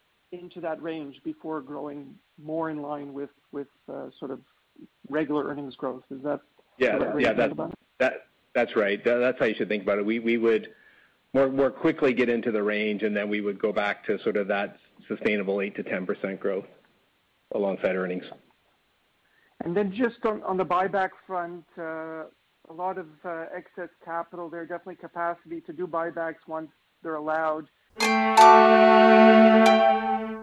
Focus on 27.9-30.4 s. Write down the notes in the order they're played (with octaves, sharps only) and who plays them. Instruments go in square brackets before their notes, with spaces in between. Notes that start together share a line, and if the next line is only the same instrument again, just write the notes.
[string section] A3 [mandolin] G5 G#5 C6
[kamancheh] F#4 [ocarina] E5 [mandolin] A5 D6
[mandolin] G5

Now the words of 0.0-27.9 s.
into that range before growing more in line with with uh, sort of regular earnings growth. Is that the right way to think about it? That's right. That's how you should think about it. We we would more more quickly get into the range, and then we would go back to sort of that sustainable 8%-10% growth alongside earnings. And then just on the buyback front, uh, a lot of uh, excess capital there, definitely capacity to do buybacks once they're allowed.